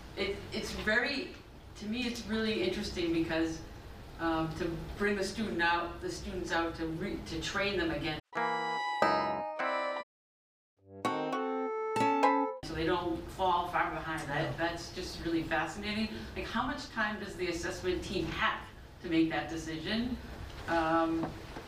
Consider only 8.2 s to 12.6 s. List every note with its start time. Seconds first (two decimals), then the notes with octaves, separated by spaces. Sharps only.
8.35 E3 A#3 G#5 B5
9.02 C#2 F#2 D#4 E4
9.59 C4 E4 D5 F#5 B5
10.79 G2
11.05 D#3 C4 D#4 F#4 A4
11.32 F#4 A4
11.96 C#4 A5
12.23 C5 G#5 B5